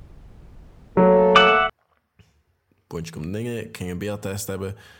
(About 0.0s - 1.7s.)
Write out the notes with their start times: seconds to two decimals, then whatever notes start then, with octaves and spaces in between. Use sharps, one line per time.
0.97 F#3 A3 A#3 A4
1.36 E5 F#5 D6